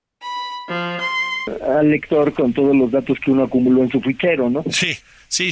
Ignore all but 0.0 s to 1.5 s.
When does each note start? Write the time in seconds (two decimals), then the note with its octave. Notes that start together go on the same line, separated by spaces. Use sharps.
0.22 B5
0.69 F3
1.00 C6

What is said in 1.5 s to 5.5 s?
eh, al lector con todos los datos que uno acumuló en su fichero, ¿no? Sí. Sí,